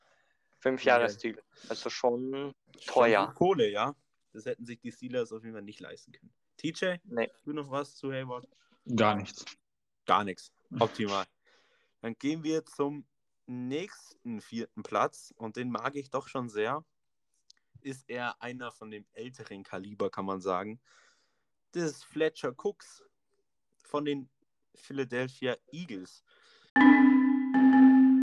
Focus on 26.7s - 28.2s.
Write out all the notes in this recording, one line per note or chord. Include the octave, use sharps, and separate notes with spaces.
C4
D4
C4
C4